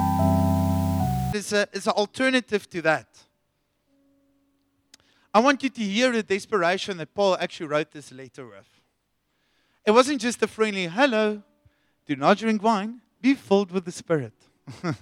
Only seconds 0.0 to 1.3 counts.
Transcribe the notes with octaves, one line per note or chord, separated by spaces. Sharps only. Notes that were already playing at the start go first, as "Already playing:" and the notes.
Already playing: F#2 E3 G3 C4 G5 A5 B5
F#2 E3 G3 C4 E5
C2 C3 F#3 F#5